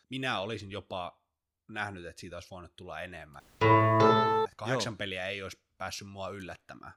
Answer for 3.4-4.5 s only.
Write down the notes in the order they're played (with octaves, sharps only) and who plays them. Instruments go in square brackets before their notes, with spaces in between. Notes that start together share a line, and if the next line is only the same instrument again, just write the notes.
[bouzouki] A2
A4